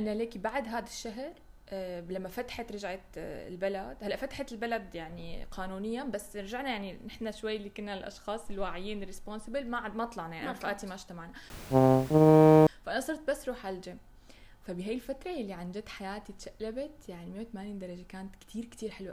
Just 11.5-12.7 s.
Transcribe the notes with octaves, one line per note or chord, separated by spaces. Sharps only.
C3
D#3